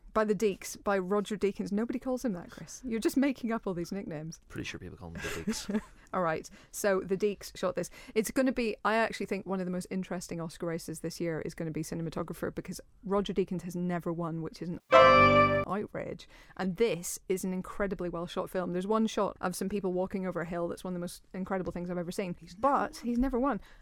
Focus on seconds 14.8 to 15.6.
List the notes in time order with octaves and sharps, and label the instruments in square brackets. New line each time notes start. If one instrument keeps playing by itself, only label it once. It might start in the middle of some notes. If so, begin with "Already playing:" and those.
[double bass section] G1 [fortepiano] C5 E5 C6 [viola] D5